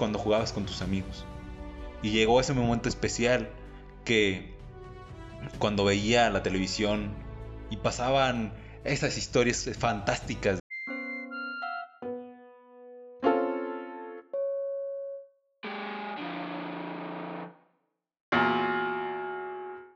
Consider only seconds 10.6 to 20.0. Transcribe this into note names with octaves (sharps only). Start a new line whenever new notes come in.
C7
B3 C#4 C5
F6
F5 F#5 E6
B3
C4 C#4 F4 A4
C#5
G#3 G4
D3 F3
E2 A#2 F#4 G#5